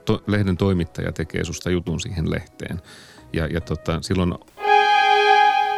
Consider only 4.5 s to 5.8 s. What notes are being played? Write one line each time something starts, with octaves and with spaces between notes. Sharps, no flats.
G#4 G5 G#5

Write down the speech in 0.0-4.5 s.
to, lehden toimittaja tekee susta jutun siihen lehteen. Ja, ja tota, silloin